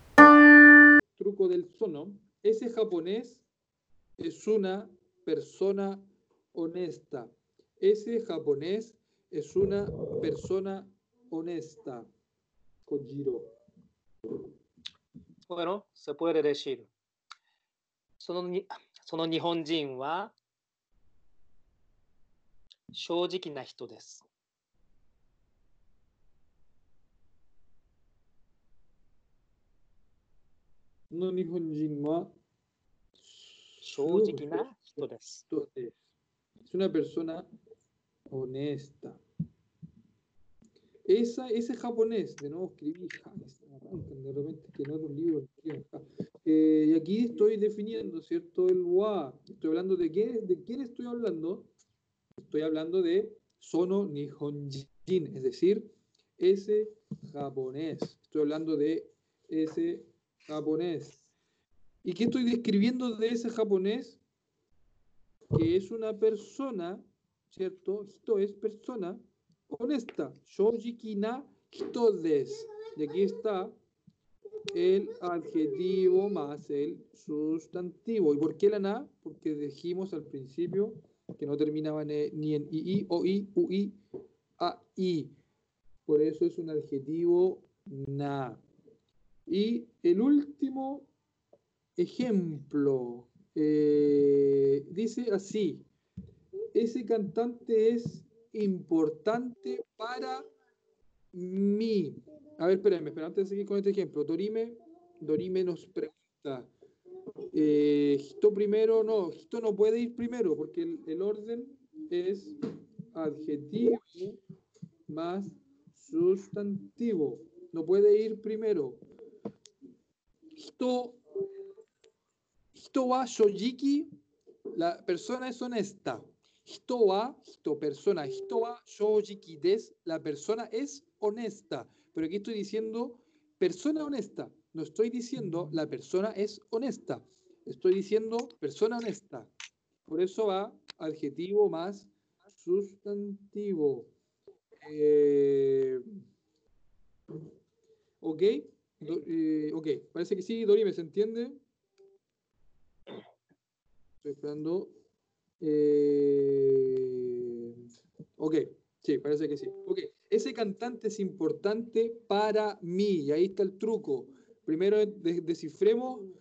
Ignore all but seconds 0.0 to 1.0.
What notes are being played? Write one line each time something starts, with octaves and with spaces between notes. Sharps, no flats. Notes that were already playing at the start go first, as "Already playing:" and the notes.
D4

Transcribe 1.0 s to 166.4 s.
truco del sono. Ese japonés es una persona honesta. Ese japonés es una persona honesta. Kojiro. Bueno, se puede decir. そのにその日本人は正直な人です。の日本人は正直な人です。Entonces, es una persona honesta. Esa, ese japonés, de nuevo escribí, ja, que se me arrancan de repente que en otros libros escriben, ja. Eh, y aquí estoy definiendo, ¿cierto? El wa. Estoy hablando de qué, de quién estoy hablando. Estoy hablando de Sono Nihonjin, es decir, ese japonés. Estoy hablando de ese japonés. ¿Y qué estoy describiendo de ese japonés? Que es una persona, ¿cierto? Esto es persona honesta. Shojiki na hito desu. Y aquí está el adjetivo más el sustantivo. ¿Y por qué la na? Porque dijimos al principio que no terminaba en e- ni en ii, o i, a i. Por eso es un adjetivo na. Y el último ejemplo eh, dice así: ese cantante es importante para mí. A ver, espérame, espera, antes de seguir con este ejemplo, Dorime, Dorime nos pregunta, eh, Hito primero, no, Hito no puede ir primero, porque el, orden es adjetivo más sustantivo. No puede ir primero. Hito, Hito wa shojiki, la persona es honesta. Hito wa, hito persona, hito wa shojiki des, la persona es honesta. Pero aquí estoy diciendo persona honesta. No estoy diciendo la persona es honesta. Estoy diciendo persona honesta. Por eso va adjetivo más sustantivo. Eh, ok. Eh, ok, parece que sí, Dori, ¿me se entiende? Estoy esperando. Eh, ok, sí, parece que sí. Ok, ese cantante es importante para mí. Y ahí está el truco. Primero de- descifremos